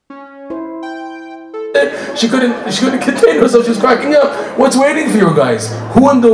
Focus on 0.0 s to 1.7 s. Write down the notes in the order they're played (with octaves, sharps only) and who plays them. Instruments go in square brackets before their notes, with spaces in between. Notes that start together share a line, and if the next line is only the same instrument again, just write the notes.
[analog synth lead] C#4
[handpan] E4 C5
[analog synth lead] G5
A4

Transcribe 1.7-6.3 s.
it? She couldn't she couldn't contain herself. She was cracking up. What's waiting for you guys? Who in the